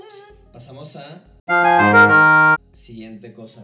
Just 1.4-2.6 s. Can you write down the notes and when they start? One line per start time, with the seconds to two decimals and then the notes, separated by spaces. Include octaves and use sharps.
1.49 F3 F5
1.64 G#5
1.78 G#2 C5
1.93 A#4
2.08 D#3 A#4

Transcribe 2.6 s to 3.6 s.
siguiente cosa.